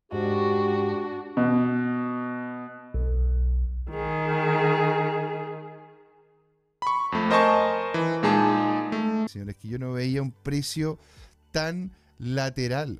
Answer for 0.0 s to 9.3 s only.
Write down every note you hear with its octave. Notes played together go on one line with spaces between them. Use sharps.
G#2 D4 F#4 G4
B2
B1
D#3 G#4
B5 C#6
F2 A3
A#4 C5 D#5 G#5 A5 C#6
E3
A#2 G#3 D#4 G#4 A5
A3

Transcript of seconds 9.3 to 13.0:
señores, que yo no veía un precio tan lateral.